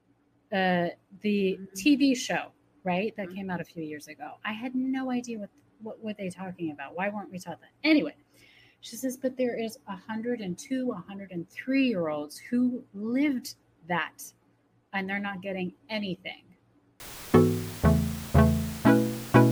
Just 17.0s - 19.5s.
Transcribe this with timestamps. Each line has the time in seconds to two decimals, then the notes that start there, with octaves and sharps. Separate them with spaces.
17.34 G#2 E3 B3 F#4 A4
17.84 E2 C#3 E3 A3
18.34 E2 C#3 E3 A3
18.85 B2 A3 C#4 E4 B4
19.34 B2 A3 C#4 E4 B4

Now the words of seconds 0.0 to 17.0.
uh, the mm-hmm. TV show, right, that mm-hmm. came out a few years ago. I had no idea what what were they talking about. Why weren't we taught that? Anyway, she says, but there is 102, 103 year olds who lived that and they're not getting anything.